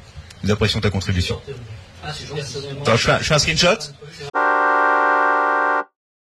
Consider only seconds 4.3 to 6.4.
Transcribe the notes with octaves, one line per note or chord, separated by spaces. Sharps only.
D4 F#4 G4 A#4 C5